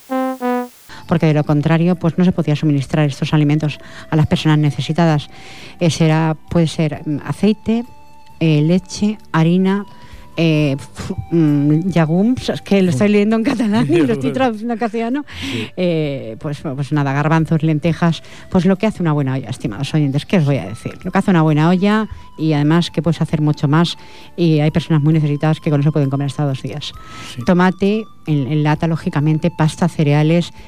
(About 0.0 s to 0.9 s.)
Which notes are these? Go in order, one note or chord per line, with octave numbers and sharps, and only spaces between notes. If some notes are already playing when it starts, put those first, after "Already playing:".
C4
B3